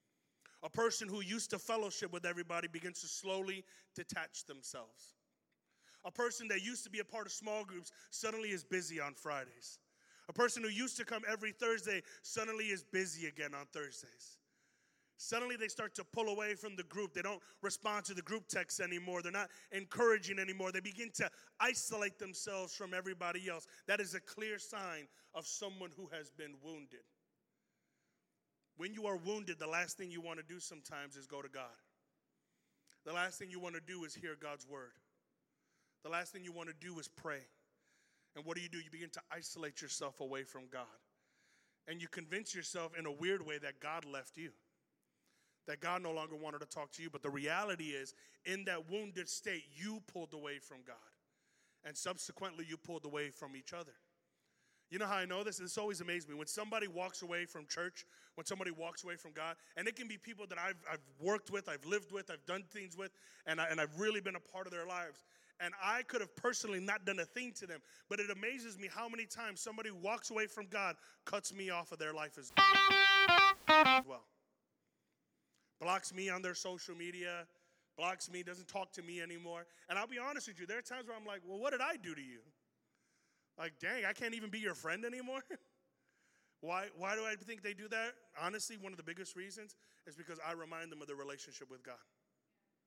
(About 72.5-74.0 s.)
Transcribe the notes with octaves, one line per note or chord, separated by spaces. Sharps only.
G4
G4
G4
F4
G4
D#4
C4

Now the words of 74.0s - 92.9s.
well. Blocks me on their social media, blocks me, doesn't talk to me anymore. And I'll be honest with you, there are times where I'm like, well, what did I do to you? Like, dang, I can't even be your friend anymore. Why, why do I think they do that? Honestly, one of the biggest reasons is because I remind them of their relationship with God.